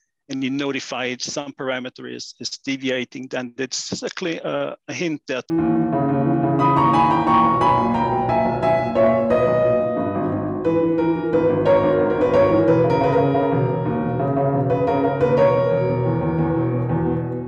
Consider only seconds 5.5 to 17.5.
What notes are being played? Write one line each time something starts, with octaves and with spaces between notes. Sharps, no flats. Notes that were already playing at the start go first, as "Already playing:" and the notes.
Already playing: E3
D#2
D#2
C#3
D#2
E3
C#3
E3 B5 D#6
D#2 A#5 C#6
D#2 G#5 B5
E3 G5 A#5
A#2 A#5 C#6
B1
B1 G#5 B5
A#2
B1 G5 A#5
B1
A#2 E5 G#5
B1
B1 E5 G#5
A#2
A#2 C#5 E5
A#2
B1 B4 D#5
B1
A#2
A#2
G2
G#1
G#1
G#1
E3 B4
E3
E3 A#4
E3
G#1 B4
G#1
G#1 A#4 C#5
G#1
G#1
A#4
G#1 B4
G#1 A#4 C#5
E3
E1 B4
C#3
A#4
C#3 B4
A#4
C#3
C#3
E1
E1
D#2
E1
C#3
C#3
E1
C#3 B4
C#3 A#4
C#3 A#4
D#2 B4
E1 A#4 C#5
B2
E1
E1
E2
E2
E2
E1
B2
E2
B2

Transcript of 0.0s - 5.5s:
and you notify some parameter is, is deviating, then it's a, uh, a hint that